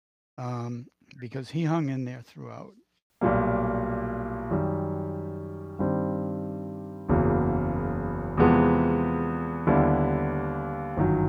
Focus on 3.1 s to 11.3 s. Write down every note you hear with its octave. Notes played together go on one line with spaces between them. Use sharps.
B1 A#2 G3 A#3
F#2 D#3 G3
G2 D#3 G3 C4
F#1 E2 C#3 F#3 A#3
E2 C3 F3 G#3 B3
D#2 D3 G3 B3 E4
G1 F#2 D#3 F#3